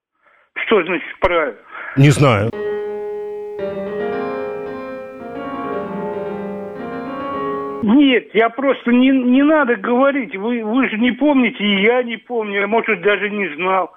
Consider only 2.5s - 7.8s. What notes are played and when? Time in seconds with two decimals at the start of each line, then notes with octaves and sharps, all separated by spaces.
2.53 G#3
3.59 G3
3.73 G3
3.86 G#3
4.00 A#3
4.12 C4
4.66 C4
5.20 A#3
5.35 C#4
5.44 C4
5.54 A#3
5.64 G#3
5.72 G3
5.86 F3
5.93 G#3
5.99 G3
6.13 G3
6.26 G3
6.75 C4
6.79 A#3
6.92 C4
7.06 C#4
7.20 C#4
7.33 G#3